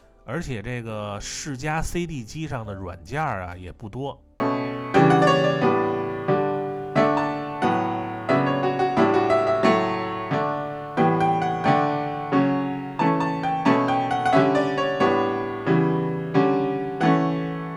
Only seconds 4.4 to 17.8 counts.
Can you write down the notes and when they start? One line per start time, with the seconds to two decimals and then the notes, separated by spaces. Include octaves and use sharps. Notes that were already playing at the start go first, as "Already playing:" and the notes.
Already playing: B2 A3 C#4
4.94 C#3 E3 G3 D4 G5
5.10 F#5
5.22 D5
5.27 C#5
5.44 D5
5.61 A2 G3 B3 D4
6.28 D3 G3 D4
6.95 D3 A3 D4 E5
7.17 A5
7.62 A2 F#3 B3 F#5
8.29 C#3 F#3 B3 D4 E5
8.46 C#5
8.63 F#4
8.79 F#4
8.97 A2 G3 D4 E4
9.14 F#4
9.30 E5
9.47 E5
9.63 A2 F#3 A3
10.31 D3 A3 D4
10.97 A2 E3 G3 B3 G5
11.20 G5
11.42 F#5
11.64 D3 A3 D4 G5
12.32 C#3 F#3 C#4
12.99 E3 A3 C#4 A5
13.20 A5
13.43 G5
13.65 B2 A3 C#4 A5
13.88 G5
14.11 F#5
14.26 F#5
14.33 D3 G3 C#4 E5
14.55 D5
14.78 C#5
15.00 A2 G3 B3 D4 C#5
15.66 C#3 E3 G3 B3
16.34 D3 G3 C#4
17.00 E3 A3 C#4 F#5